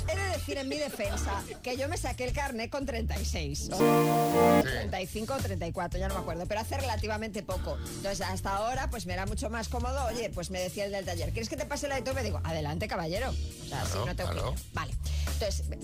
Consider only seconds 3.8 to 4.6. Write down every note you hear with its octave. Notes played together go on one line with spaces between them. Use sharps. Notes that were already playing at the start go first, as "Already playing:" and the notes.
Already playing: D#3 A#3 D4 F4
F2 F3 A#3 D4 G#4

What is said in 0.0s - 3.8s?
He de decir en mi defensa que yo me saqué el carnet con 36, o